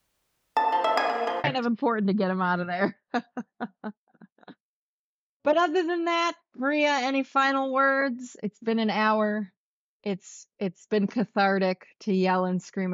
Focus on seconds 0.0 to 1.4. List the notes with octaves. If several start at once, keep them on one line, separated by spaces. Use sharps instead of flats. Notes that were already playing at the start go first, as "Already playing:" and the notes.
A5
F3
E5
G#5
A#3
F3